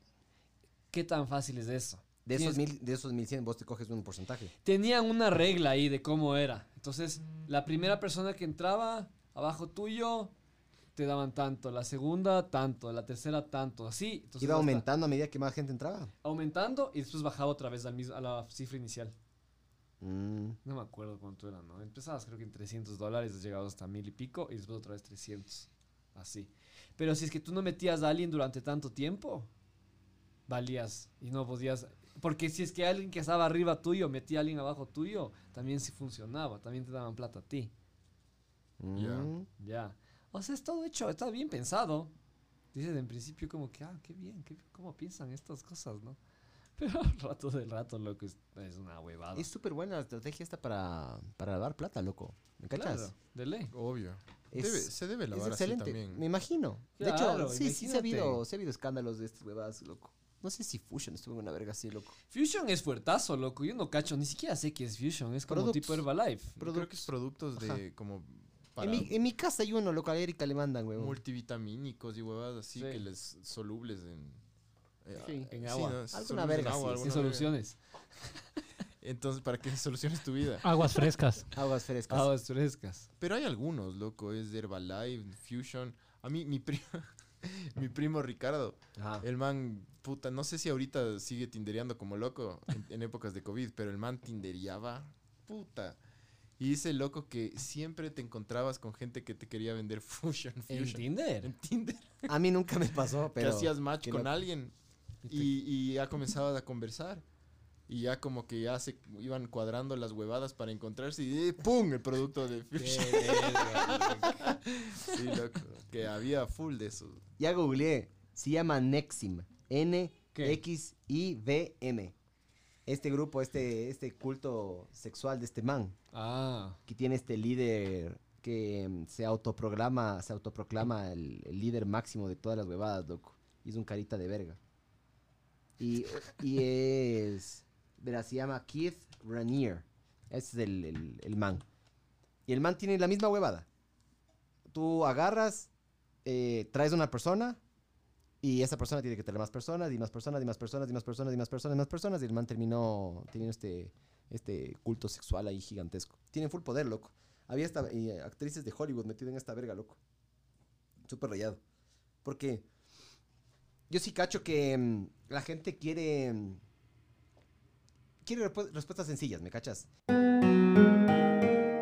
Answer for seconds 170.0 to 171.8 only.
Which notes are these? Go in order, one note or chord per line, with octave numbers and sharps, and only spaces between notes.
B3
F#3
G#3
D#3
A#3